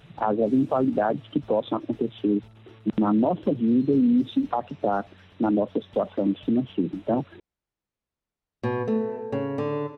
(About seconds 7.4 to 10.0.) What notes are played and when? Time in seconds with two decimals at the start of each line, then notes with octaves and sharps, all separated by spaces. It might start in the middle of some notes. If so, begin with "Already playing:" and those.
8.63 B2
8.88 A3
9.32 C#3
9.58 D3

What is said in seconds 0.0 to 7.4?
as eventualidades que possam acontecer na nossa vida e isso impactar na nossa situação financeira. Então,